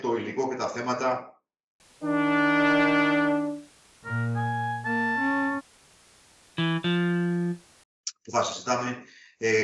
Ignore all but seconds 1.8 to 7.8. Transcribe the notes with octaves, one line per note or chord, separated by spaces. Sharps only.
D#3 D4
A#2 A#4
G#5
A#3 A5
C#4
E3
F3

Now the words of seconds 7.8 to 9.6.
που θα συζητάμε ε,